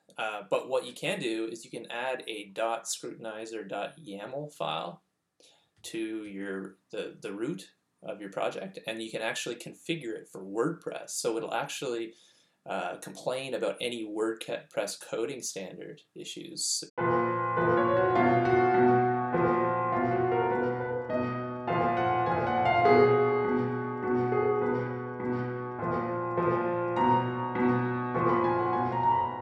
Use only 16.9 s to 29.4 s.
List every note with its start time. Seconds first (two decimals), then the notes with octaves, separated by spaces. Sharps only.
16.98 A#2 F3 B4
17.57 A#2 F3 B4
17.77 C#5
17.97 F#4
18.15 B2 F4
18.45 F#4
18.74 B2 F#4
19.33 A#2 F3
19.92 B2 F4
20.11 F#4
20.32 A#4
20.51 B2 B4
20.80 B4
21.09 B2 D#5
21.67 A#2 F3 F5
21.97 F#5
22.26 A#2 F3 G#5
22.47 F#5
22.65 F5
22.85 B2 G#4
23.45 B2
24.03 B2 F#4
24.32 G#4
24.61 B2 B4
25.20 B2
25.79 A#2 F3
26.37 A#2 F3
26.96 B2 A#5
27.55 B2
28.14 A#2 F3 C#6
28.29 B5
28.44 G#5
28.59 F#5
28.72 B2 G#5
28.92 A#5
29.03 A#5
29.12 B5